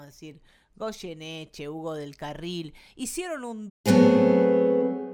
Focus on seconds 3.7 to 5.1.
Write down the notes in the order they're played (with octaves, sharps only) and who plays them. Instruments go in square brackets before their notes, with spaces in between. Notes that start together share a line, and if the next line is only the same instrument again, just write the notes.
[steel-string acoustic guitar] F#3 A3 B3 C4 G#4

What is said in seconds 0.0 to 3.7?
decir, Goyeneche, Hugo del Carril, hicieron un